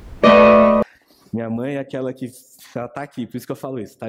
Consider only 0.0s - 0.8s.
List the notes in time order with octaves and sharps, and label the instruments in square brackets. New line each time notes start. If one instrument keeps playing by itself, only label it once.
[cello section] A3 [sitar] F#4 B4 D#5 [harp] D5